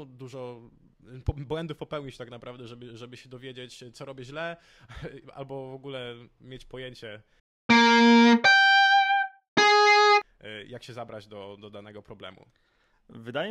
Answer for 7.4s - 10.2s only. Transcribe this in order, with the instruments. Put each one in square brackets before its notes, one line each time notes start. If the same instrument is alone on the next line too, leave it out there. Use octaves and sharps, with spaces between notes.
[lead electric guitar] A#3
G5
G#4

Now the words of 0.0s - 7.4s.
dużo błędów popełnić tak naprawdę, żeby, żeby się dowiedzieć, co robię źle, albo w ogóle mieć pojęcie,